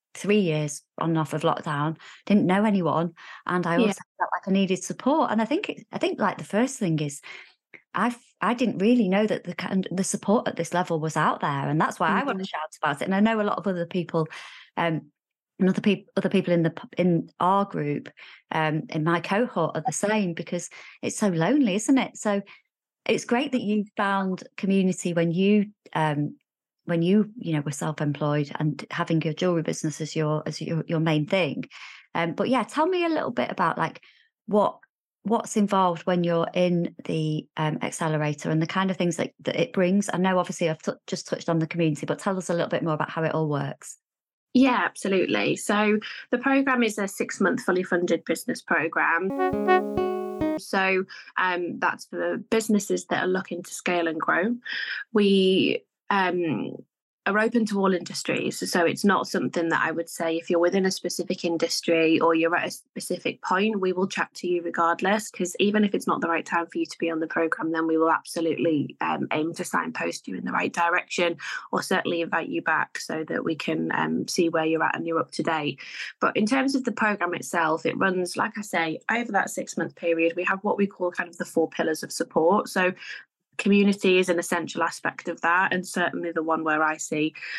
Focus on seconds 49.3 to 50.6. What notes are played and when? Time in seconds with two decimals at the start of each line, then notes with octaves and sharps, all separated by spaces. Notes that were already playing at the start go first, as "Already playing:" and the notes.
Already playing: C#4
49.38 F#4
49.53 G#3
49.68 F#4
49.97 F#4
50.41 D#4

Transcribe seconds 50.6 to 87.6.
So um, that's for businesses that are looking to scale and grow. We um, are open to all industries. So it's not something that I would say if you're within a specific industry or you're at a specific point, we will chat to you regardless. Because even if it's not the right time for you to be on the program, then we will absolutely um, aim to signpost you in the right direction or certainly invite you back so that we can um, see where you're at and you're up to date. But in terms of the program itself, it runs, like I say, over that six month period, we have what we call kind of the four pillars of support. So community is an essential aspect of that. And certainly the one where i see